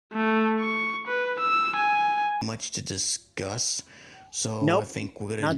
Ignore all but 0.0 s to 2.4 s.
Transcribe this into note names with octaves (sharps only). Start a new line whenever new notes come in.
A3
C#6
B4
E6
G#5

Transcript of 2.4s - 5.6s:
much to discuss. So I think we're gonna Not